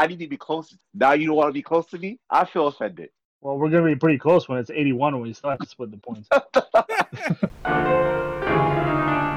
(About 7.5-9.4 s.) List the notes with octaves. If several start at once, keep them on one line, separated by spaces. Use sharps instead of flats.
D#2 D3 F3 A3 F#5
C5
A#4
G4
D2 C#3 E3 G#3 G#4
F4
E4
D#4
D#4
D4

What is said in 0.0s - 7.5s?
I need to be close. Now you don't want to be close to me. I feel offended. Well, we're gonna be pretty close when it's 81 when we still have to split the points.